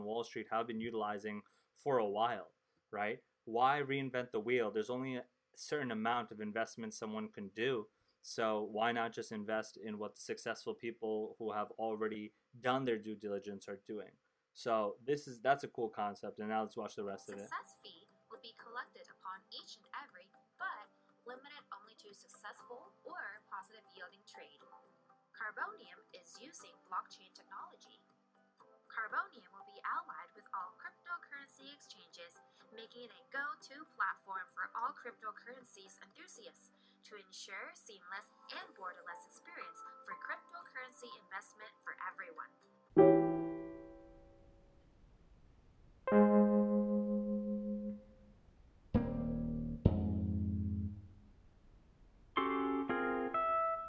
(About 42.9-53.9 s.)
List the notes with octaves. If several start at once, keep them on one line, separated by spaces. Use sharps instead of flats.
E3 G4 C#5
G#3 C5
D#1 A#3 C4
F2 G#2
C#4 F#4 G4 A4 C6
C4 F4 G#4 A#4
E5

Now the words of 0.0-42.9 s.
Wall Street have been utilizing for a while, right? Why reinvent the wheel? There's only a certain amount of investment someone can do. So why not just invest in what the successful people who have already done their due diligence are doing? So this is that's a cool concept, and now let's watch the rest Success of it. Success fee will be collected upon each and every, but limited only to successful or positive yielding trade. Carbonium is using blockchain technology. Exchanges, making it a go-to platform for all cryptocurrencies enthusiasts to ensure seamless and borderless experience for cryptocurrency investment for everyone.